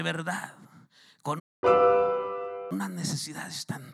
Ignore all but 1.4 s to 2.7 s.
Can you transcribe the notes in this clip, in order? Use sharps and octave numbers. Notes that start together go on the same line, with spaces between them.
G4 B4 F5 D6 E6